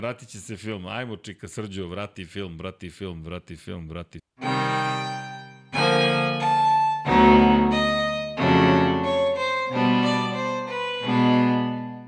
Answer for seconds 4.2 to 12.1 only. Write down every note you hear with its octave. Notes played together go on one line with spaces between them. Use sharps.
C3 D#3 G3 G5
D3 F3 A#3 G#5
A5
D2 D3 F#3 B3 D#4
D#5
F2 C#3 F#3 A3 D4
C#5
C5
B2 G3 B3 D4
D5
C5
B4
B2 G#3 B3 D4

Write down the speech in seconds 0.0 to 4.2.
vratit će se film, ajmo čeka Srđo, vrati film, vrati film, vrati film, vrati